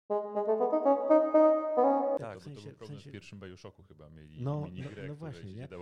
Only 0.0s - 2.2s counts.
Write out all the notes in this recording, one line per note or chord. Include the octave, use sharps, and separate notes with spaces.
G#3
G#3
A3
B3
D#4
C#4
D#4
D#4
B3
C#4